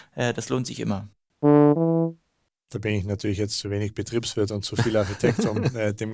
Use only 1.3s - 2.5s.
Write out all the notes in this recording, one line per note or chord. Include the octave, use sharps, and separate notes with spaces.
D3
E3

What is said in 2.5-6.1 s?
Da bin ich natürlich jetzt zu wenig Betriebswirt und zu viel Architekt, um äh, dem